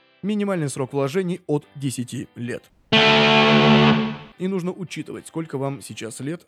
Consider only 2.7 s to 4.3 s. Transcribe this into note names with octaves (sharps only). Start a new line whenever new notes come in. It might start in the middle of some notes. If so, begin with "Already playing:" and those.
D2 A3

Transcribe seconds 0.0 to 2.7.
Минимальный срок вложений от 10 лет.